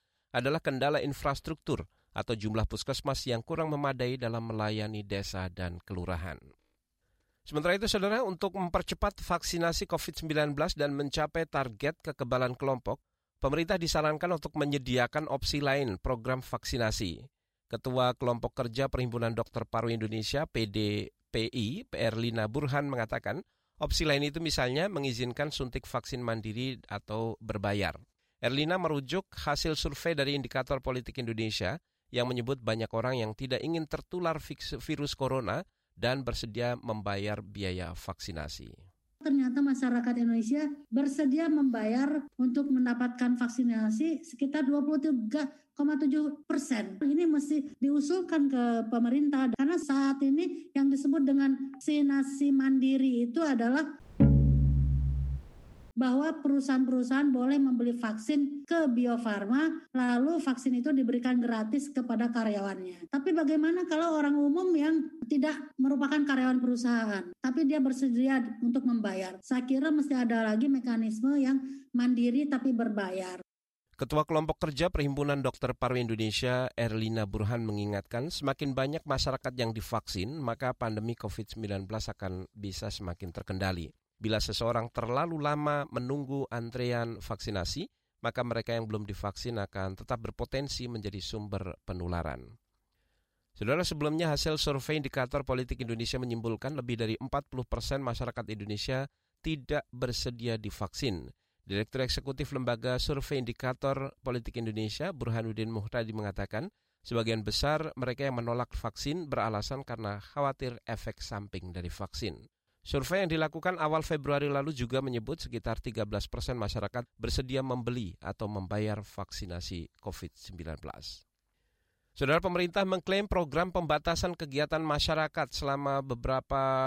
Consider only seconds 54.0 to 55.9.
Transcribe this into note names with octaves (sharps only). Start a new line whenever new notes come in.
C2 C#3 A3 C#4